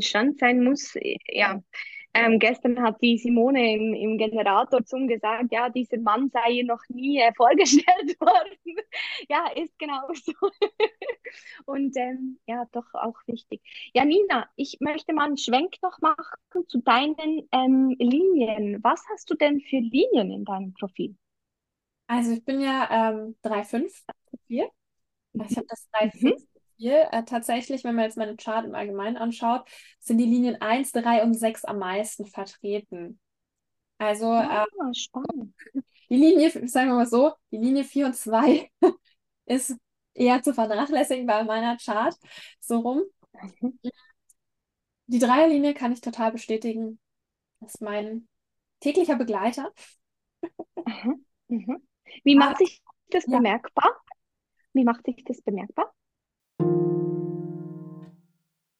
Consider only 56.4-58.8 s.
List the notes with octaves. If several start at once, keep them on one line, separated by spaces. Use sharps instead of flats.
D#3 F3 F4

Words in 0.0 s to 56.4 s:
Stand sein muss. Ja, ähm, gestern hat die Simone im, im Generator zum gesagt, ja, dieser Mann sei ihr noch nie äh, vorgestellt worden. Ja, ist genau so. Und ähm, ja, doch auch wichtig. Ja, Nina, ich möchte mal einen Schwenk noch machen zu deinen ähm, Linien. Was hast du denn für Linien in deinem Profil? also ich bin ja ähm, 3,5 Profil. Ich habe das Mhm. 3,5 Profil. Äh, tatsächlich, wenn man jetzt meine Chart im Allgemeinen anschaut, sind die Linien 1, 3 und 6 am meisten vertreten. Also äh, Ah, spannend. die Linie, sagen wir mal so, die Linie 4 und 2 ist eher zu vernachlässigen bei meiner Chart. So rum. Die Dreierlinie kann ich total bestätigen. Das ist mein täglicher Begleiter. Aha, mhm. Wie Aber macht sich das ja, bemerkbar? Wie macht sich das bemerkbar?